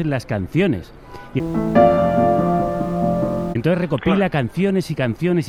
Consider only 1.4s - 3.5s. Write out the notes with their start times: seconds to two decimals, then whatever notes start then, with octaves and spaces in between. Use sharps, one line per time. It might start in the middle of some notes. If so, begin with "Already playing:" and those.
Already playing: E3
1.54 A3
1.75 F2 D5 F5
1.97 F1
2.17 F2
2.38 F3
2.59 F3
2.80 F3
3.02 F1
3.22 F3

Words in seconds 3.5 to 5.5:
entonces recopila canciones y canciones